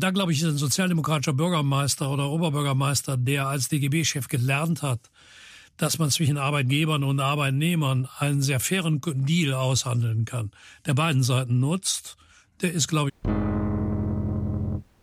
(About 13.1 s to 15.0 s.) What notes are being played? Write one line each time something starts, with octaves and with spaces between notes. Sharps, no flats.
F1 G#2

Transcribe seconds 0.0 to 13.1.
da, glaube ich, ist ein sozialdemokratischer Bürgermeister oder Oberbürgermeister, der als DGB-Chef gelernt hat, dass man zwischen Arbeitgebern und Arbeitnehmern einen sehr fairen Deal aushandeln kann, der beiden Seiten nutzt. Der ist, glaube